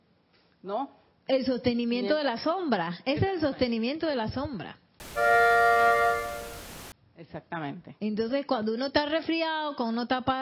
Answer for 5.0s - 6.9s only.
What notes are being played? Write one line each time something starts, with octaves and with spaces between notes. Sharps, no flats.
A#4 D5 F5